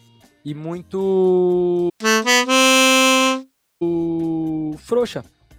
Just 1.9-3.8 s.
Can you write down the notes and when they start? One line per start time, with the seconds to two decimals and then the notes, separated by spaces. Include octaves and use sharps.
2.03 A3
2.25 B3
2.46 C4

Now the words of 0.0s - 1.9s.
E muito